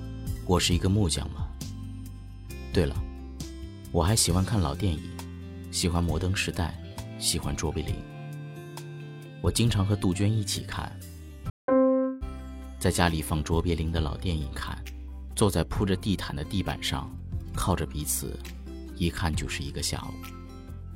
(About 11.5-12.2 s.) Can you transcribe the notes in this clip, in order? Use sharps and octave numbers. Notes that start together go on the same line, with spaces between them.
C4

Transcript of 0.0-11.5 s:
我是一个木匠嘛。对了，我还喜欢看老电影，喜欢《摩登时代》，喜欢卓别林。我经常和杜鹃一起看，